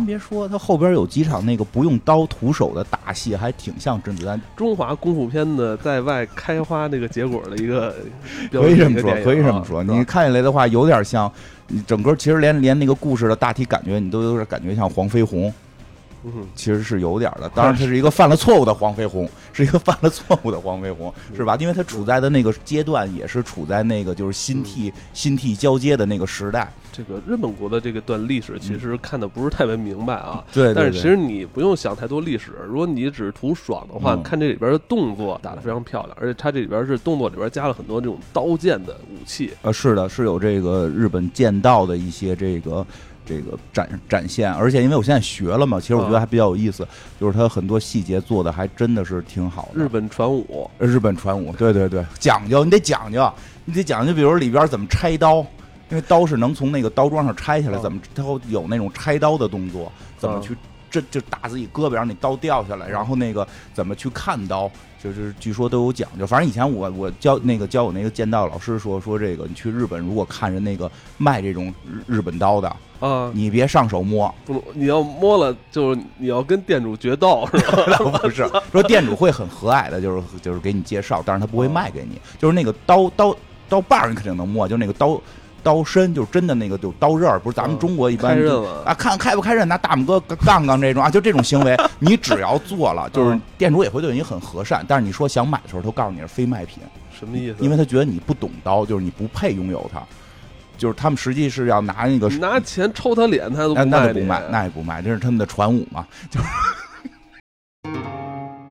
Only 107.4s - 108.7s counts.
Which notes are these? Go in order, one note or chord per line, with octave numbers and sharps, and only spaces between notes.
D#3
C3
C#3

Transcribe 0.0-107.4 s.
别说，他后边有几场那个不用刀徒手的打戏，还挺像甄子丹。中华功夫片的在外开花那个结果的一个标可以这么说可以这么说。你看起来的话，有点像，你整个其实连连那个故事的大体感觉，你都有点感觉像黄飞鸿，嗯，其实是有点的。当然，他是一个犯了错误的黄飞鸿， 是一个犯了错误的黄飞鸿，是吧？因为他处在的那个阶段，也是处在那个就是新替新替交接的那个时代。这个日本国的这个段历史其实看的不是特别明白啊。嗯对，但是其实你不用想太多历史，如果你只是图爽的话，嗯看这里边的动作打得非常漂亮，而且它这里边是动作里边加了很多这种刀剑的武器。呃，是的，是有这个日本剑道的一些这个这个展展现，而且因为我现在学了嘛，其实我觉得啊还比较有意思，就是它很多细节做的还真的是挺好的。日本传武，呃日本传武，对对对，讲究，你得讲究，你得讲究，比如里边怎么拆刀，因为刀是能从那个刀桩上拆下来，啊怎么它会有那种拆刀的动作，怎么啊去这就打自己胳膊，让你刀掉下来，然后那个怎么去看刀，就是据说都有讲究。反正以前我我教那个教我那个剑道老师说说这个，你去日本如果看着那个卖这种日日本刀的，啊，你别上手摸，不，你要摸了，就是你要跟店主决斗，是吧？不是说店主会很和蔼的，就是就是给你介绍，但是他不会卖给你。就是那个刀刀刀把儿你肯定能摸，就那个刀刀身，就是真的那个就刀刃儿，不是咱们嗯中国一般啊，看开不开刃，拿大拇哥杠杠这种啊，就这种行为， 你只要做了，就是嗯店主也会对你很和善。但是你说想买的时候，他告诉你是非卖品，什么意思？因为他觉得你不懂刀，就是你不配拥有它。就是他们实际是要拿那个拿钱抽他脸，他都那不卖，那也不卖，这是他们的传武嘛，就是